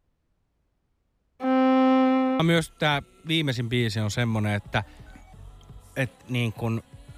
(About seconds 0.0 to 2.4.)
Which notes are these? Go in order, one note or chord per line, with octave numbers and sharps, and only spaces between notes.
C4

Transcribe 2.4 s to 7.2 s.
on myös, tämä viimeisin biisi on semmoinen, että, että niin kun